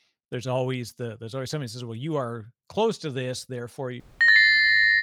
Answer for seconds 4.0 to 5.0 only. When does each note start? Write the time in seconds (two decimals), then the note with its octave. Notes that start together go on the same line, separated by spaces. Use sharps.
4.21 A#6
4.28 A6
4.36 C7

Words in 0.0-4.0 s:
there's always the there's always somebody says, well, you are close to this, therefore you